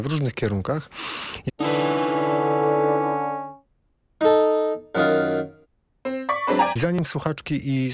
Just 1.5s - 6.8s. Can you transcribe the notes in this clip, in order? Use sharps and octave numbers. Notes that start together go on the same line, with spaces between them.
D3 C#4 D#4 E4 B4
D#4 A4
F#2 D#3 F4
C4
D5 C#6 B6
F#3 G#3 C4 D4 B4
D5 G5 G#5 A#5